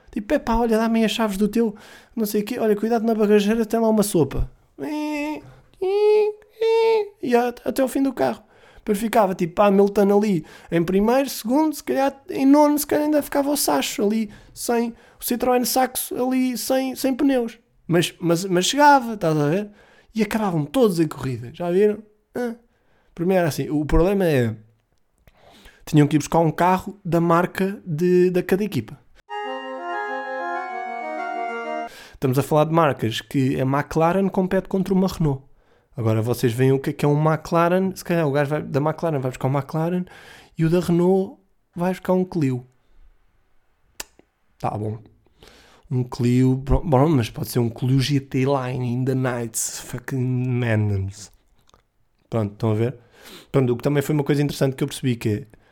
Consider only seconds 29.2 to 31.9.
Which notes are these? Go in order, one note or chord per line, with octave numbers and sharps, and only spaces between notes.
G#4 A#5
C4
C4
F4
A#5
G#4 G#5
C4
C4
F4
F#4 F#5
A#3
A#3
D#4
F#4 F5
A#3
A#3
D#4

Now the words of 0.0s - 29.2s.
Tipo, é pá, olha, dá-me as chaves do teu, não sei o quê. Olha, cuidado na bagageira, tem lá uma sopa. E até ao fim do carro. Depois ficava tipo Hamilton ali em primeiro, segundo, se calhar em nono, se calhar ainda ficava o Sacho ali, sem o Citroën Saxo ali, sem, sem pneus. Mas, mas, mas chegava, estás a ver? E acabavam todos em corrida, já viram? Ah. Primeiro assim, o problema é tinham que ir buscar um carro da marca de, da cada equipa.